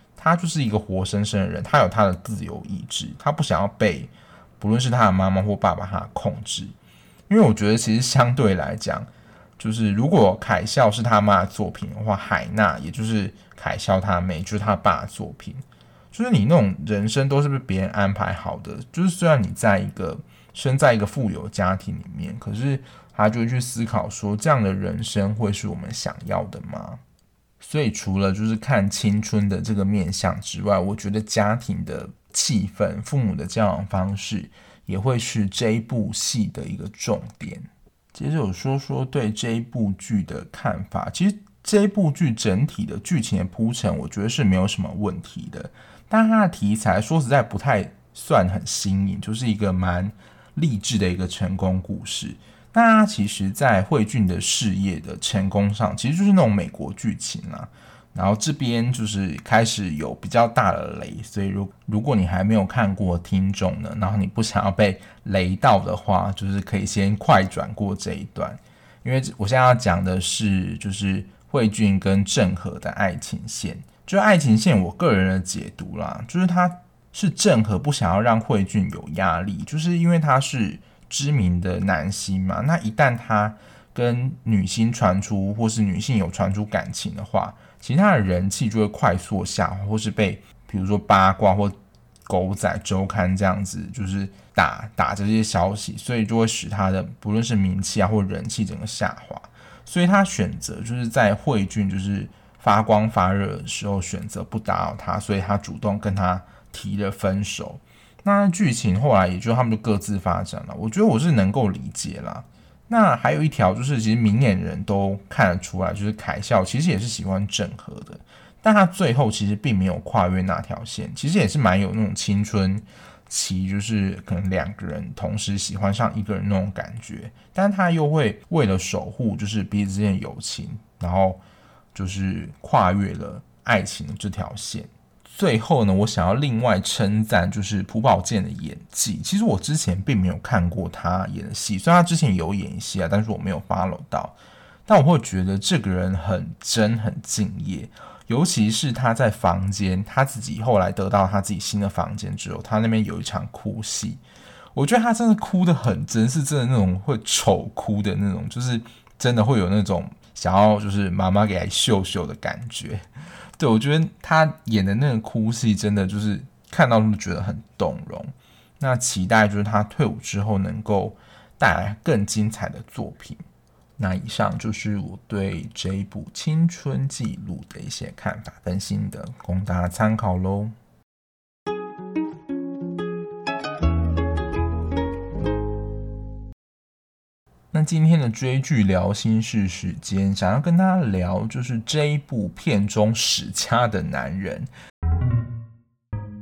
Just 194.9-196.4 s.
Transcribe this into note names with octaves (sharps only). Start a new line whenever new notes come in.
E2
F2
B2
A#2
G#2